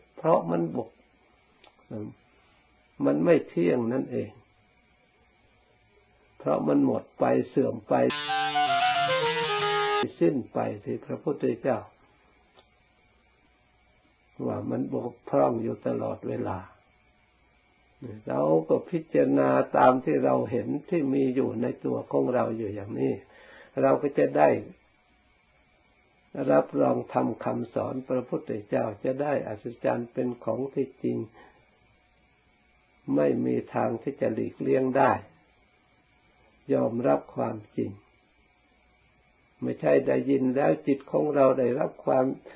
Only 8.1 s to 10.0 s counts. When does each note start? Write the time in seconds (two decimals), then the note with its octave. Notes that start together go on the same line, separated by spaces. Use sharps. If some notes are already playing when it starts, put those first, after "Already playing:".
Already playing: D3
8.29 G5
8.55 F#5
8.67 C3 F5
8.80 C#3 F#5
8.95 D3 F5
9.08 D#3 C5
9.21 A#4
9.26 E3
9.35 A#4
9.44 D#3 G#4
9.61 D#3 G#4